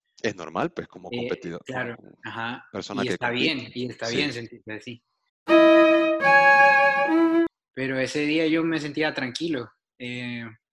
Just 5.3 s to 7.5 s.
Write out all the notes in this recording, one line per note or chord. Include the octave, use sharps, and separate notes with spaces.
E4 D#5
C#5 G#5
E4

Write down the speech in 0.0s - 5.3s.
Es normal, pues, como Eh, competidor. claro, ajá. persona Y que está compite. bien, y está Sí. bien sentirse así.